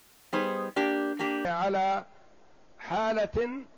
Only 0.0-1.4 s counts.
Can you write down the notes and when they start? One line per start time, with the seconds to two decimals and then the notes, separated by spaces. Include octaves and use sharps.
0.33 G3 B3 D#4 G#4 C5
0.76 A#3 D4 G4
1.19 A#3 D4 G4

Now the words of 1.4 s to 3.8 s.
على حالة